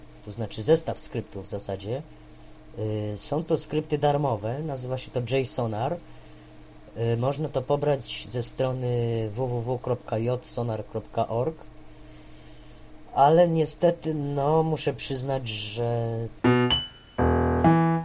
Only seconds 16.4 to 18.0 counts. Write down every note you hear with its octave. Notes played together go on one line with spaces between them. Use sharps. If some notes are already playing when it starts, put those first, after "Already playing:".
B2
F#7
E1
E3